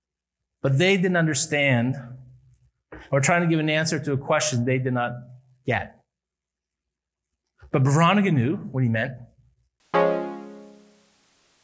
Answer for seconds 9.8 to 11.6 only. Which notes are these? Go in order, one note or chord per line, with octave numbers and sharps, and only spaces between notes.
F3 G#3 C#4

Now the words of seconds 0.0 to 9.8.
But they didn't understand or trying to give an answer to a question they did not get. But Veronica knew what he meant.